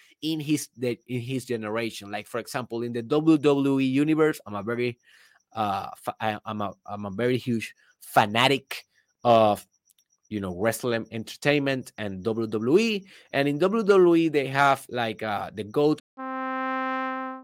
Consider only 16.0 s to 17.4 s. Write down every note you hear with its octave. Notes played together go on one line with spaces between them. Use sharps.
C4